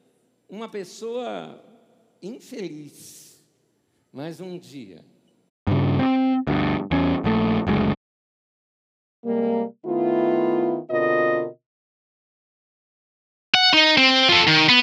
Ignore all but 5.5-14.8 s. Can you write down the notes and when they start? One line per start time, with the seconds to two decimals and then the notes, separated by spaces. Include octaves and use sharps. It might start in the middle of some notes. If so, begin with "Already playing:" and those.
5.67 G2 C#3
5.99 C4
6.47 D2 G2
6.91 E2 C#4
7.24 A#1 A3
7.67 F#1 D2 G#3
9.24 C3 G3 G#3 A#3
9.86 D#3 A3 B3 E4 F4
10.90 B2 D3 C4 F4 A#4 D#5
13.55 F#5
13.74 D#4
13.98 C4
14.29 F4 A4
14.47 D#3
14.69 B3